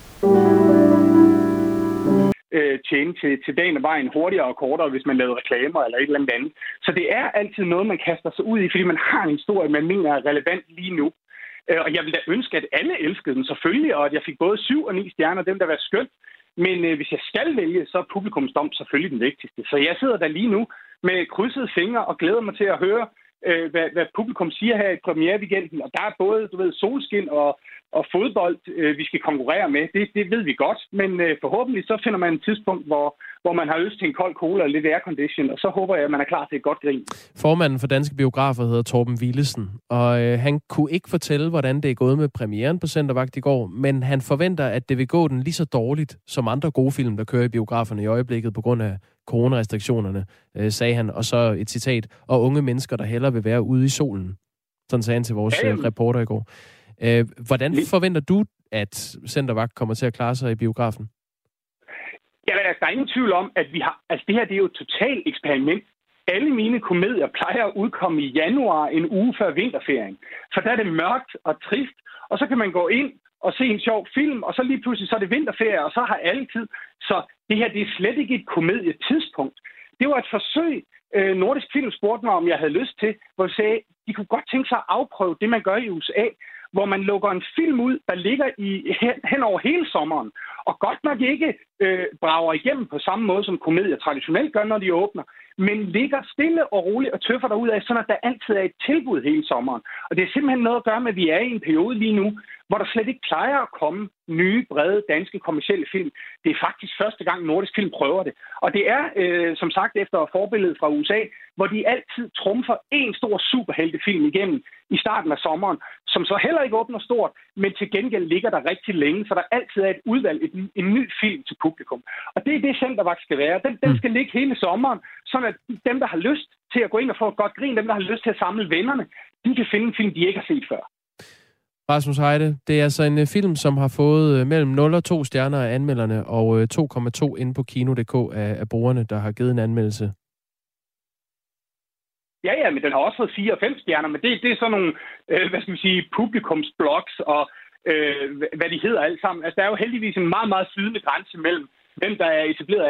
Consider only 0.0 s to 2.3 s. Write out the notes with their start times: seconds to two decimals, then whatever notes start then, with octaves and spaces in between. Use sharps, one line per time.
0.23 A2 G3 G4
0.34 F#4
0.45 E4
0.57 E4
0.69 D4
0.91 E4
1.15 E4
2.05 C#3 G3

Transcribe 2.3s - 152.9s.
øh, tjene til, til dagen og vejen hurtigere og kortere, hvis man lavede reklamer eller et eller andet. Så det er altid noget, man kaster sig ud i, fordi man har en historie, man mener er relevant lige nu. Øh, og jeg vil da ønske, at alle elskede den selvfølgelig, og at jeg fik både syv og ni stjerner, dem der var skønt. Men øh, hvis jeg skal vælge, så er publikumsdom selvfølgelig den vigtigste. Så jeg sidder der lige nu med krydsede fingre og glæder mig til at høre, øh, hvad, hvad publikum siger her i premiereweekenden. Og der er både, du ved, solskin og, og fodbold, øh, vi skal konkurrere med. Det, det ved vi godt, men øh, forhåbentlig så finder man et tidspunkt, hvor, hvor man har lyst til en kold cola og lidt aircondition, og så håber jeg, at man er klar til et godt grin. Formanden for Danske Biografer hedder Torben Willesen, og øh, han kunne ikke fortælle, hvordan det er gået med premieren på Centervagt i går, men han forventer, at det vil gå den lige så dårligt som andre gode film, der kører i biograferne i øjeblikket på grund af coronarestriktionerne, øh, sagde han. Og så et citat, og unge mennesker, der hellere vil være ude i solen. Sådan sagde han til vores øh, reporter i går. Øh, hvordan forventer du, at Centervagt kommer til at klare sig i biografen? Ja, altså, der er ingen tvivl om, at vi har... Altså, det her det er jo et totalt eksperiment. Alle mine komedier plejer at udkomme i januar, en uge før vinterferien. For der er det mørkt og trist, og så kan man gå ind og se en sjov film, og så lige pludselig så er det vinterferie, og så har alle tid. Så det her det er slet ikke et komedietidspunkt. Det var et forsøg, øh, Nordisk Film spurgte mig, om jeg havde lyst til, hvor jeg sagde, de kunne godt tænke sig at afprøve det, man gør i USA, hvor man lukker en film ud, der ligger i, hen, hen over hele sommeren, og godt nok ikke øh, brager igennem på samme måde, som komedier traditionelt gør, når de åbner, men ligger stille og roligt og tøffer derud af, sådan at der altid er et tilbud hele sommeren. Og det er simpelthen noget at gøre med, at vi er i en periode lige nu, hvor der slet ikke plejer at komme nye, brede danske kommersielle film. Det er faktisk første gang, Nordisk Film prøver det. Og det er, øh, som sagt, efter forbilledet fra USA, hvor de altid trumfer en stor superheltefilm igennem i starten af sommeren, som så heller ikke åbner stort, men til gengæld ligger der rigtig længe, så der altid er et udvalg, et, en ny film til publikum. Og det er det, Centervagt skal være. Den, den mm. skal ligge hele sommeren, så at dem, der har lyst til at gå ind og få et godt grin, dem, der har lyst til at samle vennerne, de kan finde en film, de ikke har set før. Rasmus Heide. Det er altså en uh, film, som har fået uh, mellem 0 og 2 stjerner af anmelderne, og uh, 2,2 inde på kino.dk af, af brugerne, der har givet en anmeldelse. Ja, ja, men den har også fået 4 og 5 stjerner, men det, det er sådan nogle, øh, hvad skal man sige, publikumsblogs og øh, hvad de hedder alt sammen. Altså, der er jo heldigvis en meget, meget flydende grænse mellem, hvem der er etableret